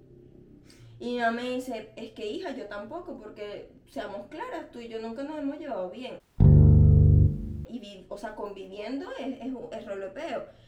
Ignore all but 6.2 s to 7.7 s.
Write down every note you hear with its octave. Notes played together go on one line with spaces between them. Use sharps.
G1 D2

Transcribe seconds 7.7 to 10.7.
Y o sea, conviviendo es, es, es rolopeo.